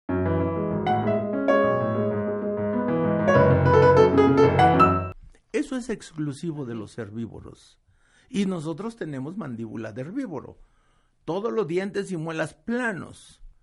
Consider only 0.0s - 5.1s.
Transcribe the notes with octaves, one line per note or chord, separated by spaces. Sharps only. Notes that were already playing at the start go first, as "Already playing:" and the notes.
F#2
E3
E3
G#3
G#1
A2 F#5
G#3 E5
G#3
C#4
G#3 C#5
B1
A2
G#3
G#2
G#3
G#3
G#2
B3
E3
G#2
G#2
C#5
F#1 B4
F#1
F#1 B4
A4
F#1 B4
F#2 A4
C#3 G#4
C#3
A4
F#1
E3 F#5
F#2
E6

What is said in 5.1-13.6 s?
Eso es exclusivo de los herbívoros. Y nosotros tenemos mandíbula de herbívoro. Todos los dientes y muelas planos